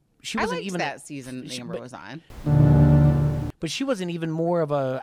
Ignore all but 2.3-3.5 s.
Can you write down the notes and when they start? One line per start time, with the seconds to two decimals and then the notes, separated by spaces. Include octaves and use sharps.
2.46 A#1 D#2 D3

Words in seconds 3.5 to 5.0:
but she wasn't even more of a.